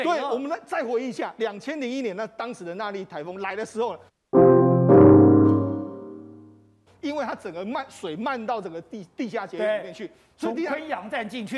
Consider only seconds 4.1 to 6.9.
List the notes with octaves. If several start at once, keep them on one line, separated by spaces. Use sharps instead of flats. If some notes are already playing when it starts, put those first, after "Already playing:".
C3 F3 C4 G4
G#2 G3 A#3 C#4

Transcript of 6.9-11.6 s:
因为它整个漫水漫到整个地地下捷运里面去，从昆阳站进去。